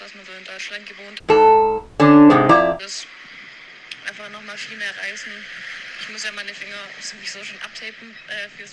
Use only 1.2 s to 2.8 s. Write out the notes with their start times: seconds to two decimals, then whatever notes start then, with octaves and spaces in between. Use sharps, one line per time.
1.29 G#2 A4
2.00 D3 C#4 D4
2.30 G#2 C3 G#3
2.49 F2 E4 D5 A#5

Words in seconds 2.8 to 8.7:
ist. Einfach nochmal viel mehr reißen. Ich muss ja meine Finger sowieso schon abtapen äh, fürs